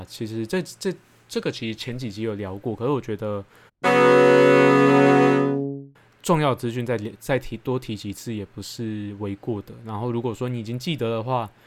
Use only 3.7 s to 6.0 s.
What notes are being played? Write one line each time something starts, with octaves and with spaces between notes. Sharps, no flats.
C#3 F#3 B3